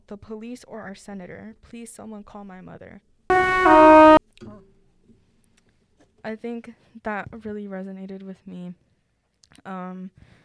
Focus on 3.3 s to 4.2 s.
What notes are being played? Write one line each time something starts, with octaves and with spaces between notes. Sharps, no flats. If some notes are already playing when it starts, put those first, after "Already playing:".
Already playing: F#4
D#4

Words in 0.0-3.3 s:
The police or our senator? Please, someone call my mother.